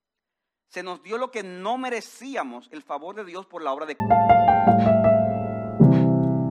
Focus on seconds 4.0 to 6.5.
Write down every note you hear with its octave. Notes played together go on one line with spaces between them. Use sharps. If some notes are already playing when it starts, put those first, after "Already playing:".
Already playing: A2 G3 A5
F5
F5
G5
A2 G3 F5
E5
E5
C3 E3 G3